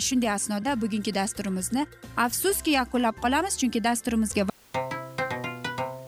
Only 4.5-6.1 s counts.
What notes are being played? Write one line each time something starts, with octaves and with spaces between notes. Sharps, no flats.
C3
E4
C4
B2
F4
B4
C3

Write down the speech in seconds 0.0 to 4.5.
shunday asnoda bugungi dasturimizni afsuski yakunlab qolamiz chunki dasturimizga